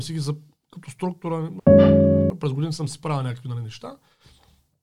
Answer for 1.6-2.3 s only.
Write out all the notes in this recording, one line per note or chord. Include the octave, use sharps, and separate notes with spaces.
F#2 D#3 G#3 C#5
C#5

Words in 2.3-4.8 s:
през години съм си правил някакви нали, неща.